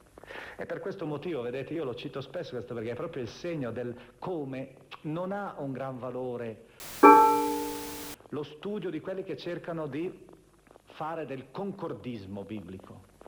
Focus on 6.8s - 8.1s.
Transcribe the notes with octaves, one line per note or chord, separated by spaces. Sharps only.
D4 G#4 A#4 G#5 A5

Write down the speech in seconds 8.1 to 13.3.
lo studio di quelli che cercano di fare del concordismo biblico.